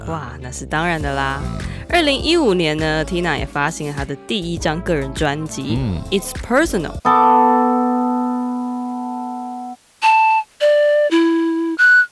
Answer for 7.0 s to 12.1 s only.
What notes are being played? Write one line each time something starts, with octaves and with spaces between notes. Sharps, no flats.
B3 A4 D6
A5
D5
E4
F#6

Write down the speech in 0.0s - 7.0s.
哇，那是当然的啦。二零一五年呢，Tina 也发行了她的第一张个人专辑，嗯 It's Personal》。